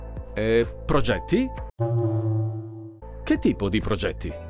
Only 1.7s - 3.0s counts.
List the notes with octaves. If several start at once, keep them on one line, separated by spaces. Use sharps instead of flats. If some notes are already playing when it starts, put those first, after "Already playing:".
A#2
A2